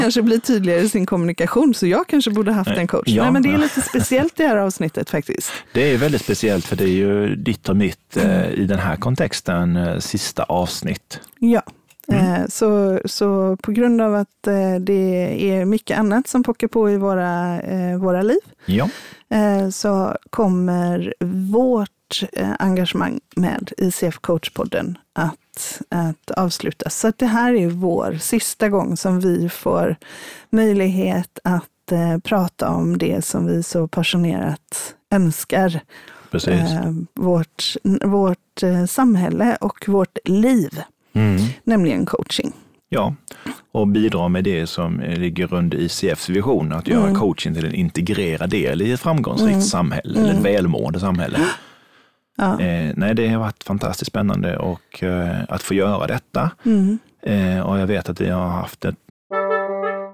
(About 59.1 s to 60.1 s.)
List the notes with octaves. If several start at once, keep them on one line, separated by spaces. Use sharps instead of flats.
G3 A4
A4
G3
G#4
A4